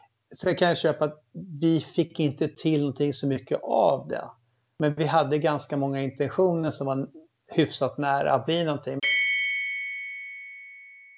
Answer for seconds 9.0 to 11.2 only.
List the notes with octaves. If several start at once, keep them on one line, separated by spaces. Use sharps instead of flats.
B6 C#7 G7